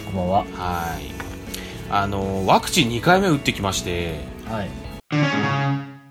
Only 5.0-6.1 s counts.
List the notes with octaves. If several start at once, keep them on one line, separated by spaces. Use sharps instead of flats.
D3
C#4
G#2
C#3